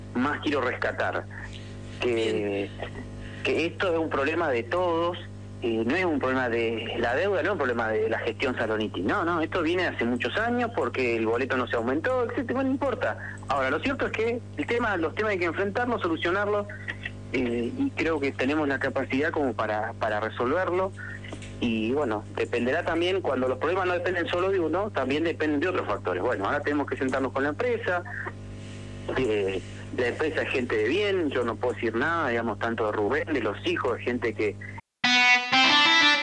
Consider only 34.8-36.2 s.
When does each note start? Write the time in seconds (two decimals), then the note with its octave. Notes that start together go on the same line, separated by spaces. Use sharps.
35.05 B3
35.53 C4
35.64 E4
35.69 D4
35.85 E4
36.01 D4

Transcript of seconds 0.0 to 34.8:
más quiero rescatar. Que, que esto es un problema de todos, eh, no es un problema de la deuda, no es un problema de la gestión Saloniti. No, no, esto viene hace muchos años porque el boleto no se aumentó, etcétera, no importa. Ahora, lo cierto es que el tema, los temas hay que enfrentarlos, solucionarlos, eh, y creo que tenemos la capacidad como para, para resolverlo y bueno, dependerá también, cuando los problemas no dependen solo de uno, también dependen de otros factores. Bueno, ahora tenemos que sentarnos con la empresa, eh, la empresa es gente de bien, yo no puedo decir nada, digamos, tanto de Rubén, de los hijos, de gente que,